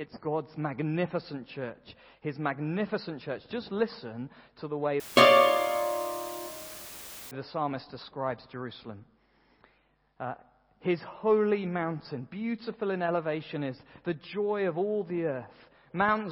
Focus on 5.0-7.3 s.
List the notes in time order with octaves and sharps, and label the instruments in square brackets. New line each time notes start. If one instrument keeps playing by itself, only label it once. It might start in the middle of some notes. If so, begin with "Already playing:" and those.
[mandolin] D#4 F4 D5 [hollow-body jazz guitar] C#5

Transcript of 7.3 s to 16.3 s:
the psalmist describes Jerusalem. Uh, his holy mountain, beautiful in elevation, is the joy of all the earth. Mount